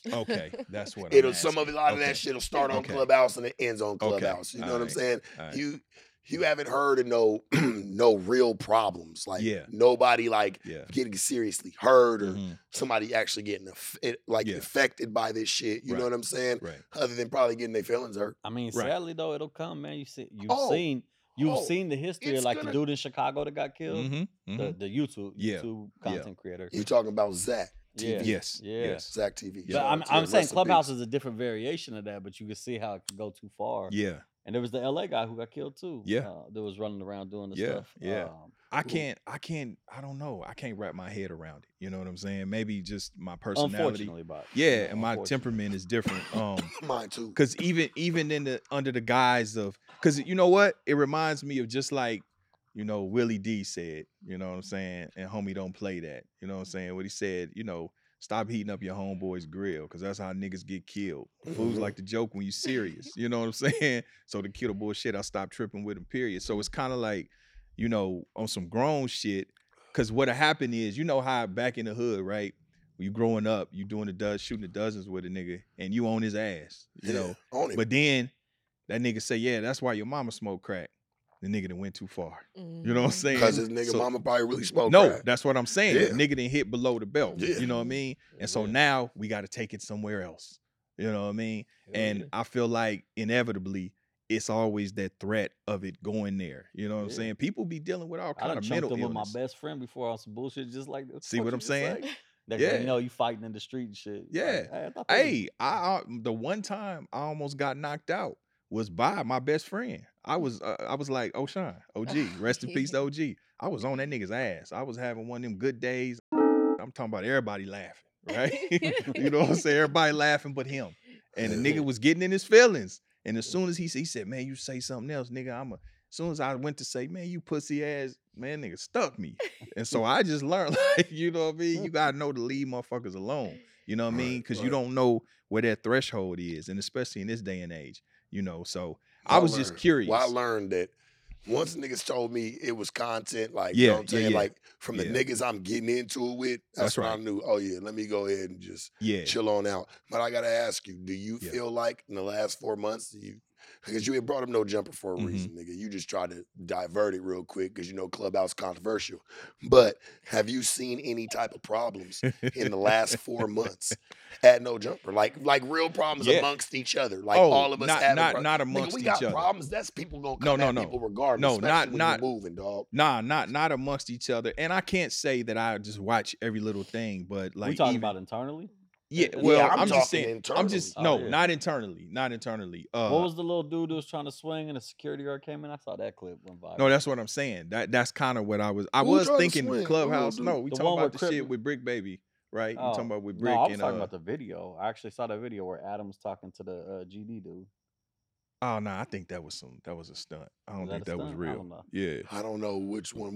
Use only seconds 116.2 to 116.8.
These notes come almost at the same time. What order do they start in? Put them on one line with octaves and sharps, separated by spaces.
D#4 C4 A4 C#4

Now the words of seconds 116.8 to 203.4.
I'm talking about everybody laughing, right? you know what I'm saying? Everybody laughing but him. And the nigga was getting in his feelings. And as soon as he he said, "Man, you say something else, nigga," I'm a. As soon as I went to say, "Man, you pussy ass," man, nigga stuck me. And so I just learned, like, you know what I mean? You gotta know to leave motherfuckers alone. You know what I mean? Right, Because you don't know where that threshold is, and especially in this day and age, you know. So I was just curious. Well, I learned that once niggas told me it was content, like Yeah, you know what I'm yeah, saying, yeah. like from the Yeah. niggas I'm getting into it with, that's, That's when I knew, oh yeah, let me go ahead and just yeah, chill on out. But I gotta ask you, do you Yeah. feel like in the last four months you because you had brought up no jumper for a Mhm. reason, nigga. You just tried to divert it real quick because you know Clubhouse controversial. But have you seen any type of problems in the last four months at no jumper? Like like real problems Yeah. amongst each other. Like Oh, all of us not- having not- pro- not Nigga, amongst we each got other. problems. That's people gonna No, come no, at no. people regardless. No, not- when not- you're moving, dog. Nah, not not amongst each other. And I can't say that I just watch every little thing, but like we talking even- about internally. Yeah. Yeah, Well, I'm I'm, just talking saying. I'm internally. just Oh, no, yeah. not internally, not internally. Uh, what was the little dude that was trying to swing and the security guard came in? I saw that clip went viral. No, that's what I'm saying. That that's kind of what I was. I Who was thinking? Clubhouse. No, we The talking about the Crip- shit with Brick Baby, right? You Oh, talking about with no, Brick I was and talking uh, about the video. I actually saw that video where Adam was talking to the uh, GD dude. Oh no, I think that was some that was a stunt. I don't Was think that a that was stunt? I real. don't know. Yeah, I don't know which one.